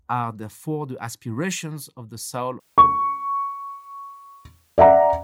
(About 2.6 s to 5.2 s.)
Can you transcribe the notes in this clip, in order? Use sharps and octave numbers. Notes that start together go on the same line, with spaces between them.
C#6
D5 E5 F#5 A#5